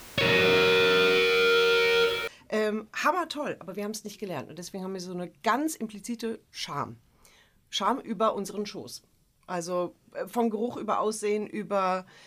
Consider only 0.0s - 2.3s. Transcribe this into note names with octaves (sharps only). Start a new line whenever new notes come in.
A#4 C#5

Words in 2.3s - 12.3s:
Ähm, hammer toll, aber wir haben es nicht gelernt und deswegen haben wir so eine ganz implizite Scham. Scham über unseren Schoß. Also äh, vom Geruch über Aussehen, über